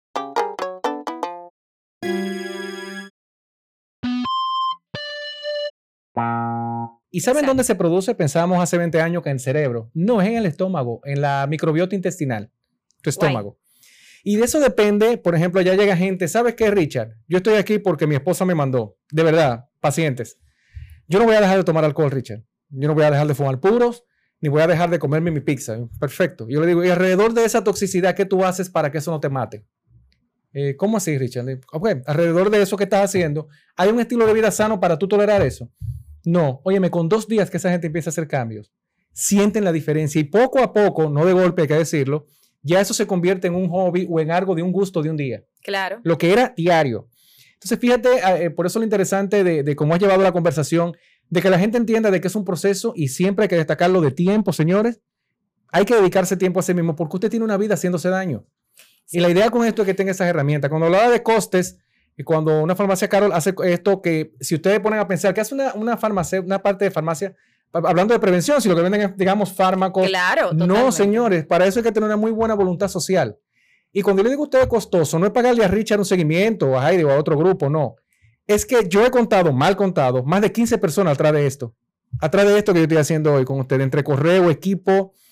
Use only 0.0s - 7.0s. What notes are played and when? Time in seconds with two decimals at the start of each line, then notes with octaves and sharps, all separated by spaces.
0.16 C#3 G4
0.36 G3 G#4 A#4
0.59 F#3 C#5
0.84 B3 D4 A4
1.07 B3 E4
1.23 F3
2.03 G3 F4 F#4 G#6 B6
4.04 B3
4.25 C6
4.95 D5
6.17 A#2